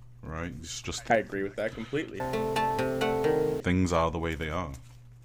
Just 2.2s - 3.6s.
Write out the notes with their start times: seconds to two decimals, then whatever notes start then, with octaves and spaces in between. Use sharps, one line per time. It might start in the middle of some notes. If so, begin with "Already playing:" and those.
Already playing: C3 A5
2.33 A3
2.56 A3 A5
2.78 C3
3.01 A3 F#5
3.24 D#3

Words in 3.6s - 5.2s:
things are the way they are.